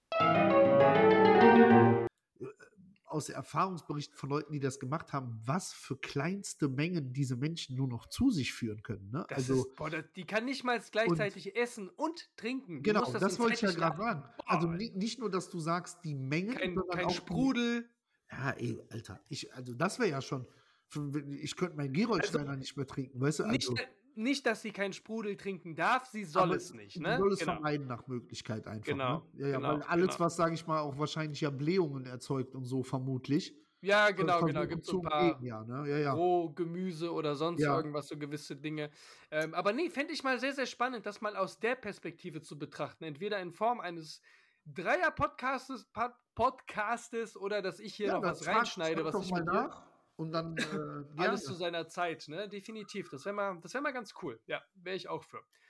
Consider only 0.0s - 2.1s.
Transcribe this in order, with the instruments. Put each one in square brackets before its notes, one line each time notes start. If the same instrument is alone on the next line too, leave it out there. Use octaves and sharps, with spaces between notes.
[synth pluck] E5
[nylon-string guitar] E3 [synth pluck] F5
[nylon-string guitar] G3 [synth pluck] D#5
[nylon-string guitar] G3 [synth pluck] C#5
[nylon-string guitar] C#3
[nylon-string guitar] E3 [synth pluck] G#4
[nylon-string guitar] G3 [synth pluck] A4
[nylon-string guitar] G3 [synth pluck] A4
[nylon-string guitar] G3 [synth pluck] G#4
[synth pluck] F#4
[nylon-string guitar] A#3 [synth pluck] G4
[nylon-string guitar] A#3 [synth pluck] F#4
[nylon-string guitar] A#2 [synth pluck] G4
[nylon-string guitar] A#2